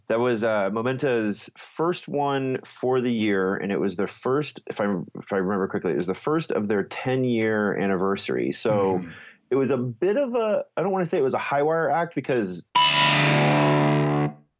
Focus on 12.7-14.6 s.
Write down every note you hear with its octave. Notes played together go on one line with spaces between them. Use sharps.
D2 B5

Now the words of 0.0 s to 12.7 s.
that was uh, Momento's first one for the year, and it was their first, if I if I remember correctly, it was the first of their ten year anniversary. So. Mm it was a bit of a I don't want to say it was a high wire act because